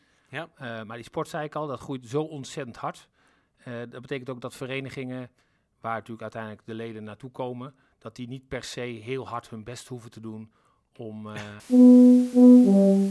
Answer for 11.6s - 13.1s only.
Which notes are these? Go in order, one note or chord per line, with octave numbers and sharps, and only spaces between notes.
B3
B3
G3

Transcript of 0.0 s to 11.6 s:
Ja. Uh, maar die sport, zei ik al, dat groeit zo ontzettend hard. Uh, dat betekent ook dat verenigingen, waar natuurlijk uiteindelijk de leden naartoe komen, dat die niet per se heel hard hun best hoeven te doen om, uh,